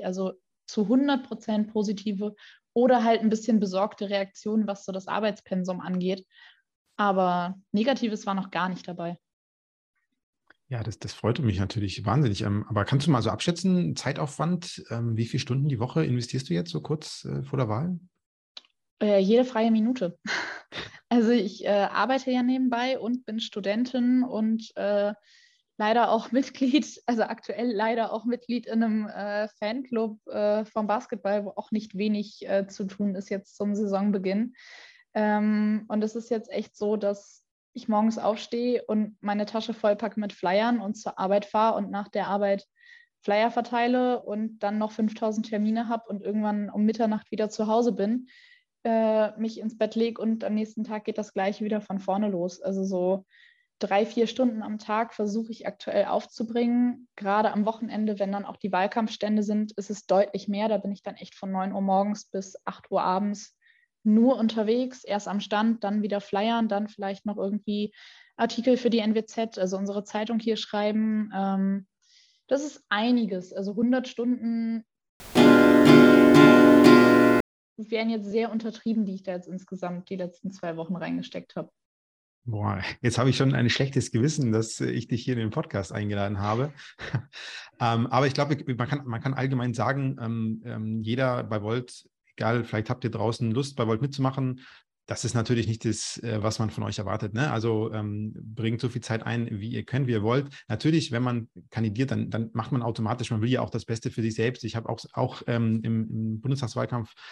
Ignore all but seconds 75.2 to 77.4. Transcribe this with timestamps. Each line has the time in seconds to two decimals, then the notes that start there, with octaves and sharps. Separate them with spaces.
75.35 B2 G#3 D4 F4
75.85 B2 G#3 D4 F4
76.34 B2 G#3 D4 F4
76.84 B2 G#3 D4 F4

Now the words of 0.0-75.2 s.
Also zu 100 Prozent positive oder halt ein bisschen besorgte Reaktionen, was so das Arbeitspensum angeht. Aber Negatives war noch gar nicht dabei. Ja, das, das freut mich natürlich wahnsinnig. Ähm, aber kannst du mal so abschätzen, Zeitaufwand, ähm, wie viele Stunden die Woche investierst du jetzt so kurz äh, vor der Wahl? Äh, jede freie Minute. Also ich äh, arbeite ja nebenbei und bin Studentin und äh, leider auch Mitglied, also aktuell leider auch Mitglied in einem äh, Fanclub äh, vom Basketball, wo auch nicht wenig zu tun ist jetzt zum Saisonbeginn. Ähm, und es ist jetzt echt so, dass ich morgens aufstehe und meine Tasche vollpacke mit Flyern und zur Arbeit fahre und nach der Arbeit Flyer verteile und dann noch 5000 Termine habe und irgendwann um Mitternacht wieder zu Hause bin, äh, mich ins Bett lege und am nächsten Tag geht das gleiche wieder von vorne los. Also so drei, vier Stunden am Tag versuche ich aktuell aufzubringen. Gerade am Wochenende, wenn dann auch die Wahlkampfstände sind, ist es deutlich mehr. Da bin ich dann echt von 9 Uhr morgens bis 8 Uhr abends nur unterwegs, erst am Stand, dann wieder flyern, dann vielleicht noch irgendwie Artikel für die NWZ, also unsere Zeitung hier schreiben. Ähm, das ist einiges. Also 100 Stunden